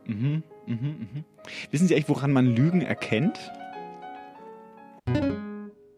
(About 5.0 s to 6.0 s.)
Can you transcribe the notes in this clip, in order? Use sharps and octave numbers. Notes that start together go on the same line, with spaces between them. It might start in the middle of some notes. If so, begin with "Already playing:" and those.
B2
D4
C#4
G#3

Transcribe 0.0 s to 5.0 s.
Mhm, mhm, mhm. Wissen Sie eigentlich, woran man Lügen erkennt?